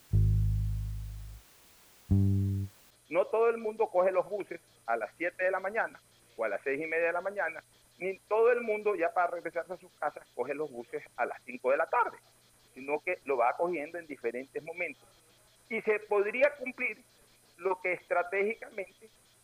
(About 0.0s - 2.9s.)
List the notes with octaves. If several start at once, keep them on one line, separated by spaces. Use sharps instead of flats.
G#1
G2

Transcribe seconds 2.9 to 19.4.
no todo el mundo coge los buses a las 7 de la mañana o a las 6 y media de la mañana, ni todo el mundo ya para regresarse a sus casas coge los buses a las 5 de la tarde, sino que lo va cogiendo en diferentes momentos. Y se podría cumplir lo que estratégicamente